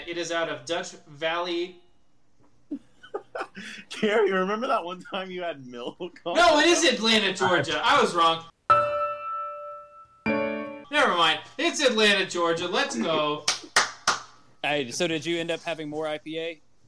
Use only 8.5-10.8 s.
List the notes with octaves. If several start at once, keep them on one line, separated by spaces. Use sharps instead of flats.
D5 E6
A3 D4 C#5 D7